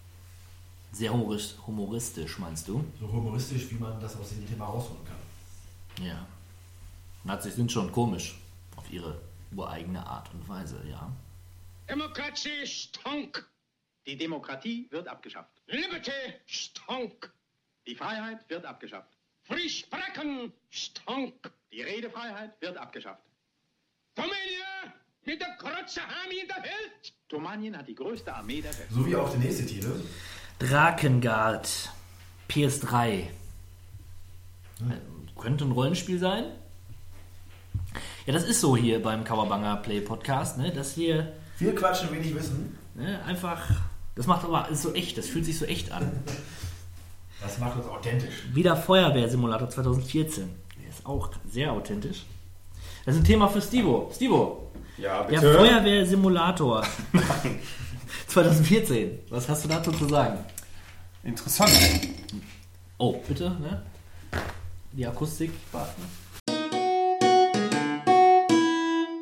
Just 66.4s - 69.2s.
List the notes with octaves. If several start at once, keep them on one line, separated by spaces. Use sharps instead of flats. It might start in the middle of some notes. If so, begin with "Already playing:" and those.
D#4
F#4
F#4
G#3
D3
F#4
E4